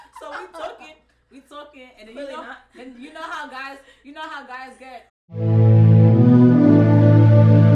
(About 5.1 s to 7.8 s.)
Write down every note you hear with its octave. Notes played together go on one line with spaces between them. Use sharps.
A2 E3
A2 E3
B2 B3
A2 E3 D4
A2 E3 D4
A2 E3 D4